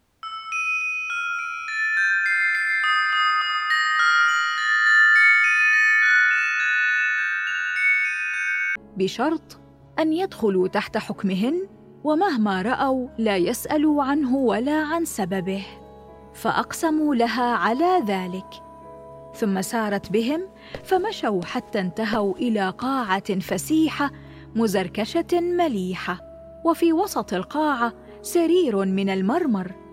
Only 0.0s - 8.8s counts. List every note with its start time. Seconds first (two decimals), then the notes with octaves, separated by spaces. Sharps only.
0.23 E6
0.52 D#7
0.81 D#7
1.10 F6
1.39 D7
1.68 A6
1.97 G6
2.26 C7
2.55 C7
2.84 D#6
3.13 D#6
3.41 D#6
3.70 A#6
3.99 F6
4.28 F#7
4.58 A6
4.86 A6
5.15 C#7
5.44 D#7
5.73 A#6
6.02 F#6
6.31 E7
6.60 G#6
6.89 E7
7.18 G6
7.47 F7
7.76 C#7
8.05 D#7
8.34 G6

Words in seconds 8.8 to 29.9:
بشرط أن يدخلوا تحت حكمهن ومهما رأوا لا يسألوا عنه ولا عن سببه فأقسموا لها على ذلك. ثم سارت بهم فمشوا حتى انتهوا إلى قاعة فسيحة مزركشة مليحة. وفي وسط القاعه سرير من المرمر